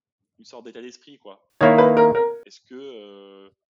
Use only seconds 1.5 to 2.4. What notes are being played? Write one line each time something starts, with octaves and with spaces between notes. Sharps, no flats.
D#3 A#3 E4 C#5
B4
A#4
A#4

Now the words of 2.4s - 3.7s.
Est-ce que